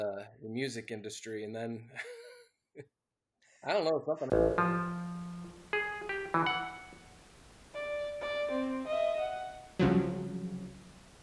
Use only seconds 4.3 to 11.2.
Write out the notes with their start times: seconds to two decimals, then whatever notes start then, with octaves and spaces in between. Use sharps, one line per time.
4.32 A1
4.58 F3
5.73 G#4
6.09 G4
6.34 E3
6.46 F#5
7.74 D5
8.21 D5
8.51 C4
8.87 D#5 E5
9.20 F#5
9.79 C2 C#3 F3 F#3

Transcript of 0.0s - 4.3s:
the, the music industry. And then I don't know, something